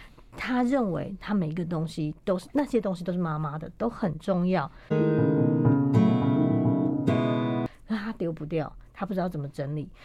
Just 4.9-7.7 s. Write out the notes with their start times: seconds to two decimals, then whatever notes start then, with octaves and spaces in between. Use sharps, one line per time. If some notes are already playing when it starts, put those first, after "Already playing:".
Already playing: D#3 G#3 A3 D#4
4.99 E3
5.18 C#3
5.37 B2
5.65 C#3
5.94 C#3 F#3 A3 E4
6.08 B2
6.21 C#3
6.36 D#3
6.51 C#3
6.65 C#3
6.79 D#3
6.93 D#3
7.07 B2 G#3 B3 E4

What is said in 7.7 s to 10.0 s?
那他丢不掉。他不知道怎么整理，